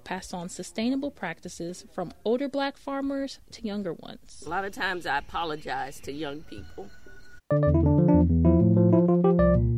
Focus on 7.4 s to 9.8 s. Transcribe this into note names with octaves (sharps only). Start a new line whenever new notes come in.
D3 D5
D5
E2
E4
D3 D4
F3
D4
E2
E2
F3 E4
A2
F3
F3 E4
F3 F4
F3 G4
C2 D5
A#2